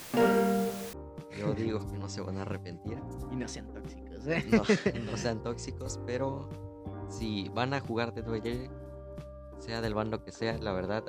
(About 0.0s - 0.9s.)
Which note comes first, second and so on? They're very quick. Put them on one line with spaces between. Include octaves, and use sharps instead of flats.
A#2 A#3 G3